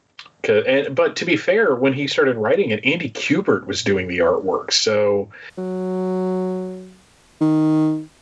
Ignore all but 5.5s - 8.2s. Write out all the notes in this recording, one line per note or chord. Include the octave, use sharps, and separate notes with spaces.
F#3
D#3